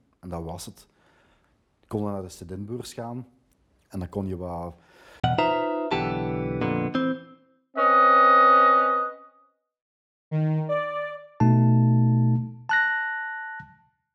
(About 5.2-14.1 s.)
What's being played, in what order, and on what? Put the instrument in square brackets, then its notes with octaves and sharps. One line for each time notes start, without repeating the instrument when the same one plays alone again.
[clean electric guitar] E2 B2 F#5
D#4 F4 B4 C5 E5 A#5
B1 D3 E3 B3 G4 A5
F2 A#2 D3 B3
E3 C4
[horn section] C4 C#4 B4 D#5
[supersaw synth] D#3
D5
[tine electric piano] B2 A3 D#4 A5
A5 F#6 A#6